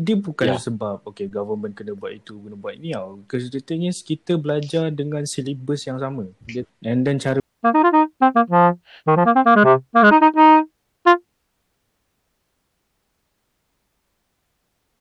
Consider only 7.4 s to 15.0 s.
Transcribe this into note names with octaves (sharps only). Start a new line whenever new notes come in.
A#3
D#4
F4
D#4
C4
A#3
F3
D#3
F3
A#3
C4
A#3
G#3
C3
A#3
G#3
D#4
D#4
D#4
F4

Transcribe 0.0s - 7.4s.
dia bukan Yeah. sebab okay government kena buat itu kena buat ni tau. Because the thing is kita belajar dengan syllabus yang sama Dia, and then cara